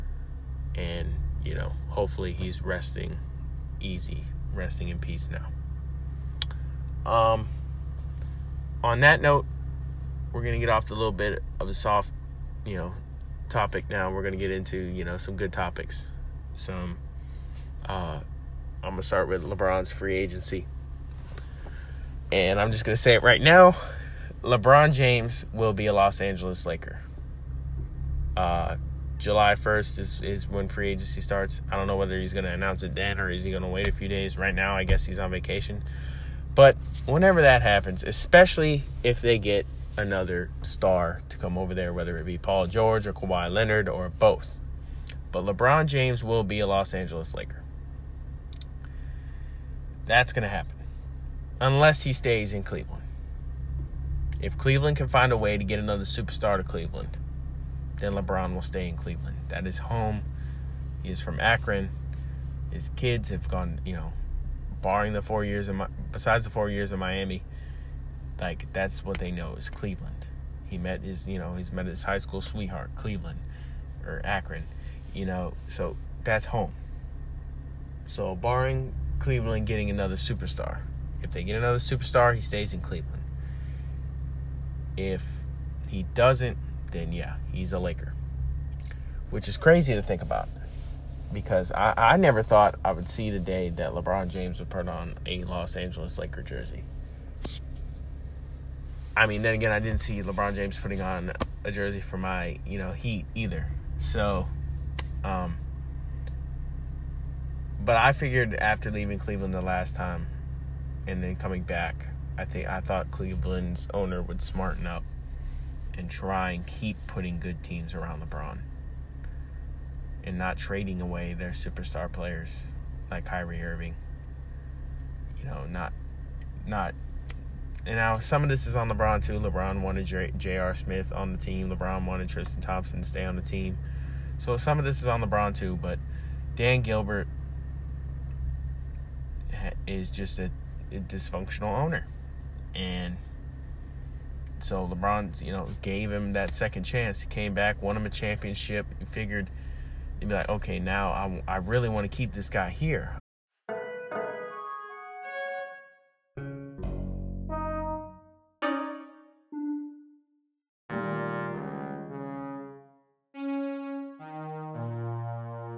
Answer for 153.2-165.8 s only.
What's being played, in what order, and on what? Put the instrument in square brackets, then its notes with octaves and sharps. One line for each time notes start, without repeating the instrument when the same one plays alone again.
[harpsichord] A3 [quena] B4
[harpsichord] A3 D#4 [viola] G#4 [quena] B4
[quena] C#6
F#5
[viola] C#5
[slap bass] C#3
F#1 F#2
[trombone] D#4
[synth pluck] C#4 D#4 D5
[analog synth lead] D4
[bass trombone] A#2 [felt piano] D#3 G3 A3
[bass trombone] C#2
C#3
[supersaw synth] C#4
D#3
A#2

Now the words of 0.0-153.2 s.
and you know, hopefully he's resting easy, resting in peace now. Um, on that note, we're gonna get off to a little bit of a soft, you know, topic now. We're gonna get into you know some good topics. Some, uh, I'm gonna start with LeBron's free agency, and I'm just gonna say it right now. LeBron James will be a Los Angeles Laker. Uh, July 1st is, is when free agency starts. I don't know whether he's going to announce it then or is he going to wait a few days. Right now, I guess he's on vacation. But whenever that happens, especially if they get another star to come over there, whether it be Paul George or Kawhi Leonard or both. But LeBron James will be a Los Angeles Laker. That's going to happen. Unless he stays in Cleveland. If Cleveland can find a way to get another superstar to Cleveland, then LeBron will stay in Cleveland. That is home. He is from Akron. His kids have gone, you know, barring the four years in besides the four years in Miami, like that's what they know is Cleveland. He met his, you know, he's met his high school sweetheart, Cleveland or Akron, you know, so that's home. So barring Cleveland getting another superstar, if they get another superstar, he stays in Cleveland. If he doesn't, then yeah, he's a Laker. Which is crazy to think about. Because I, I never thought I would see the day that LeBron James would put on a Los Angeles Laker jersey. I mean, then again, I didn't see LeBron James putting on a jersey for my, you know, Heat either. So, um, but I figured after leaving Cleveland the last time and then coming back, I think I thought Cleveland's owner would smarten up and try and keep putting good teams around LeBron and not trading away their superstar players like Kyrie Irving You know, not not and now some of this is on LeBron too. LeBron wanted J.R. Smith on the team. LeBron wanted Tristan Thompson to stay on the team. So some of this is on LeBron too. But Dan Gilbert is just a, a dysfunctional owner, and so LeBron, you know, gave him that second chance. He came back, won him a championship. He figured he'd be like, okay, now I, I really want to keep this guy here.